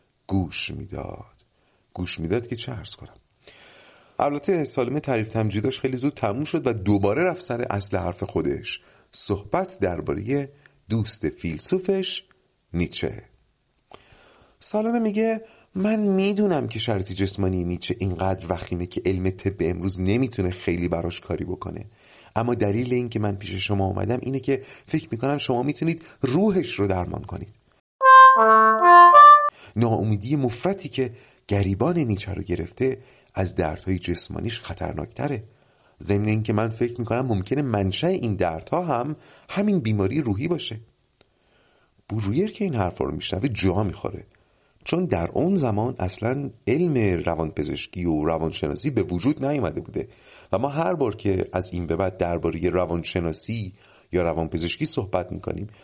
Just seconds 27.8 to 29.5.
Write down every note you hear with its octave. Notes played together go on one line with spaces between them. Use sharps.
C5
A3
F4
D5